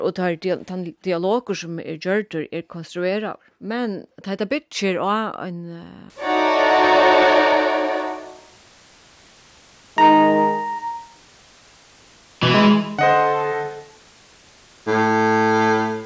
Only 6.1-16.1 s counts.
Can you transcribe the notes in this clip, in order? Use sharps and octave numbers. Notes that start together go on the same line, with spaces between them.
D#4 E4 F#4 A4 C#5 D5
D#3 G#3 D#4 A#5
B2 E3
G#3
D3 A4 C5 D#5 F#5
A2